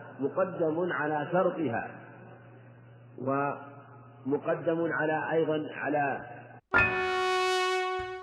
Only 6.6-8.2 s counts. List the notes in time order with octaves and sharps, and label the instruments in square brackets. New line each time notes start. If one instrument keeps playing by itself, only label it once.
[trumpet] F#4 [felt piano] F6 A6 D#7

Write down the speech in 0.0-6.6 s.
مقدم على شرطها. ومقدم على أيضا على